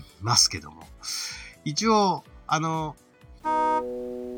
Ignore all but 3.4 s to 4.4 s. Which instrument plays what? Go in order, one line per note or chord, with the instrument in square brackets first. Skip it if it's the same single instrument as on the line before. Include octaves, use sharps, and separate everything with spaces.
[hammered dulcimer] B2 [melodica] D#4